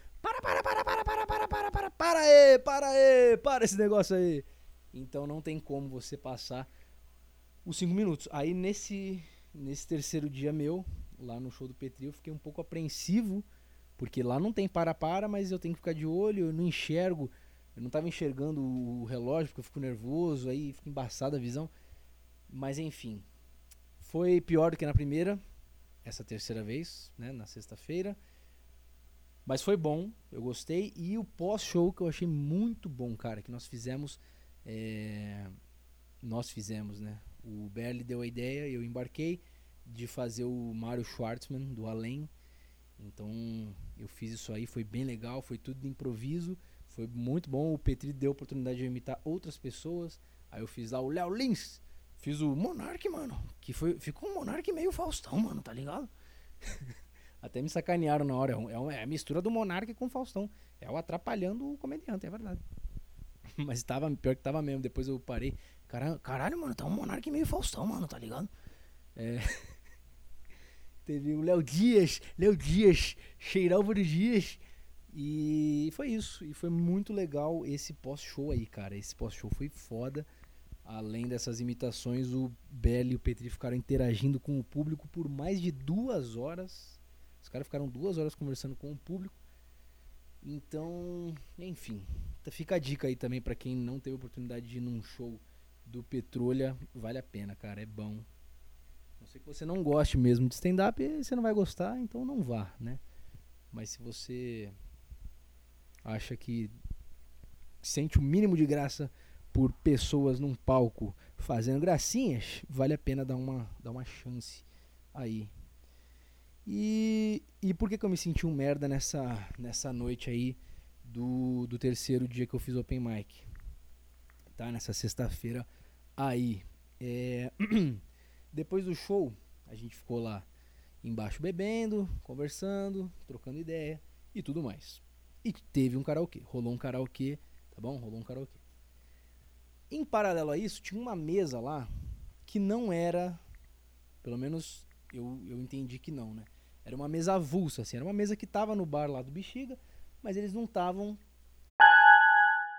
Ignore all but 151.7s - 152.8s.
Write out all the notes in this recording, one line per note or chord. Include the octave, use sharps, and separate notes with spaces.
G#5 A5 F#6 G#6